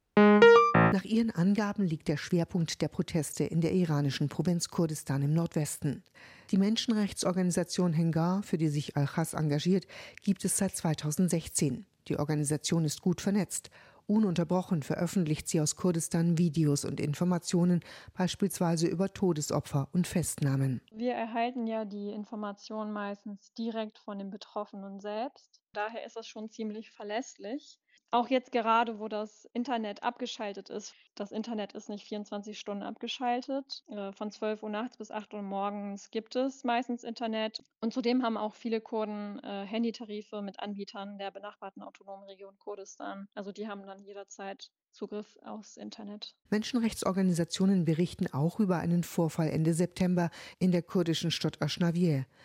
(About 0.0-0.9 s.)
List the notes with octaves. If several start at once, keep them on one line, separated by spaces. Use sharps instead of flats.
G#3
A#4
D6
A1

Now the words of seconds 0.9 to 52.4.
Nach ihren Angaben liegt der Schwerpunkt der Proteste in der iranischen Provinz Kurdistan im Nordwesten. Die Menschenrechtsorganisation Hengar, für die sich Al-Khas engagiert, gibt es seit 2016. Die Organisation ist gut vernetzt. Ununterbrochen veröffentlicht sie aus Kurdistan Videos und Informationen, beispielsweise über Todesopfer und Festnahmen. Wir erhalten ja die Informationen meistens direkt von den Betroffenen selbst. Daher ist das schon ziemlich verlässlich. Auch jetzt gerade, wo das Internet abgeschaltet ist. Das Internet ist nicht 24 Stunden abgeschaltet. Äh, von 12 Uhr nachts bis 8 Uhr morgens gibt es meistens Internet. Und zudem haben auch viele Kurden äh, Handytarife mit Anbietern der benachbarten autonomen Region Kurdistan. Also die haben dann jederzeit Zugriff aufs Internet. Menschenrechtsorganisationen berichten auch über einen Vorfall Ende September in der kurdischen Stadt Ashnavir.